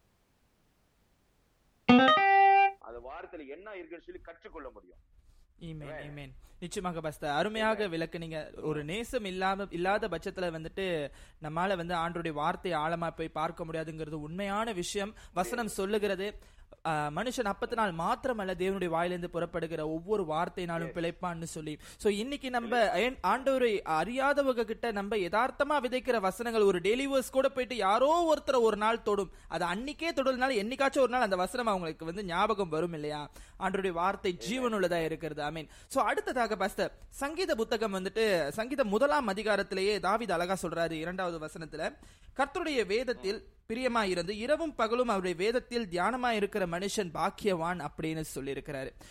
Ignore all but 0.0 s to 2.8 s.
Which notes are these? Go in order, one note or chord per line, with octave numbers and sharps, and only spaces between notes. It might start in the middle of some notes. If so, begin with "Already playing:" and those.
B3
C4
D#5
G4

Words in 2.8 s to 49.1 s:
அந்த வார்த்தையில என்ன இருக்குன்னு சொல்லி கற்றுக்கொள்ள முடியும். நிச்சயமாக பஸ்தர் அருமையாக விளக்குனீங்க ஒரு நேசம் இல்லாம இல்லாத பட்சத்துல வந்துட்டு நம்மால வந்து ஆண்டோடைய வார்த்தை ஆழமா போய் பார்க்க முடியாதுங்கிறது உண்மையான விஷயம். வசனம் சொல்லுகிறது. மனுஷன் அப்பத்தினால் மாத்திரமல்ல தேவனுடைய வாயிலிருந்து புறப்படுகிற ஒவ்வொரு வார்த்தையினாலும் பிழைப்பான்னு சொல்லி. சோ இன்னைக்கு நம்ம ஆண்டவரை அறியாதவங்க கிட்ட நம்ம யதார்த்தமா விதைக்கிற வசனங்கள் ஒரு டெலிவர்ஸ் கூட போயிட்டு யாரோ ஒருத்தர் ஒரு நாள் தொடும். அது அன்னைக்கே தொடர்னால என்னைக்காச்சும் ஒரு நாள் அந்த வசனம் அவங்களுக்கு வந்து ஞாபகம் வரும் இல்லையா? ஆண்டவருடைய வார்த்தை ஜீவனுள்ளதா இருக்கிறது. ஐ மீன் சோ அடுத்ததாக பாஸ்டர் சங்கீத புத்தகம் வந்துட்டு சங்கீத முதலாம் அதிகாரத்திலேயே தாவீது அழகா சொல்றாரு இரண்டாவது வசனத்துல. கர்த்தருடைய வேதத்தில் பிரியமாயிருந்து இரவும் பகலும் அவருடைய வேதத்தில் தியானமா இருக்கிற மனுஷன் பாக்கியவான் அப்படின்னு சொல்லியிருக்கிறாரு.